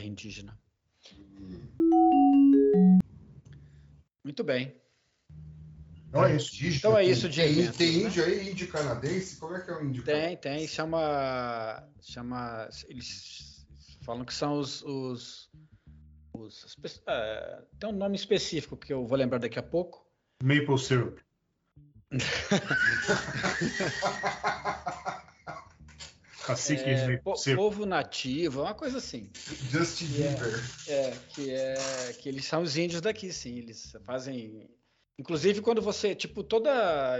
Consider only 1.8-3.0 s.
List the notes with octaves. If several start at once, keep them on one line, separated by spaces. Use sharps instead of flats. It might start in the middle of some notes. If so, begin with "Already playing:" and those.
Already playing: E4
F#5
C#4
C#4
G#4
F#3